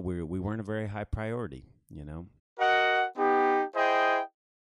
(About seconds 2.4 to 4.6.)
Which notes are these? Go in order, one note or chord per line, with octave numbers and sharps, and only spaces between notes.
F#4 A#4 D#5 F#5
B3 D#4 G4
E4 G#4 C5 D#5 G5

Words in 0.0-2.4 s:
we we weren't a very high priority, you know.